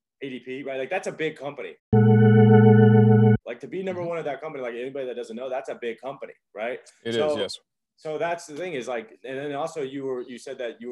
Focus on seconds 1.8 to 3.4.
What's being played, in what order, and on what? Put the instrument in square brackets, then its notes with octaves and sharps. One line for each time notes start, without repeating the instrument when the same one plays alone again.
[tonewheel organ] A#2 G#3 A4 F#5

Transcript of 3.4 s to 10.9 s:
Like to be number mm-hmm. one at that company, like anybody that doesn't know, that's a big company, right? It so, is, yes. So that's the thing is like, and then also you were you said that you